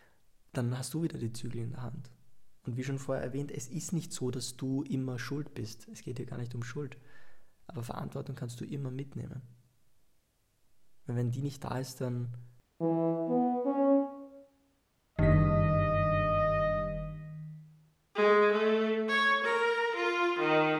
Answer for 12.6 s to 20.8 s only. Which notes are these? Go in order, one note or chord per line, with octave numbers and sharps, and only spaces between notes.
E3
B3
C#4
F#1 G2 D#3 D#5 B6
G#3
A3
C#5
A#4
F4
D#3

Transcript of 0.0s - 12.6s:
dann hast du wieder die Zügel in der Hand. Und wie schon vorher erwähnt, es ist nicht so, dass du immer schuld bist. Es geht hier gar nicht um Schuld. Aber Verantwortung kannst du immer mitnehmen. Weil wenn die nicht da ist, dann,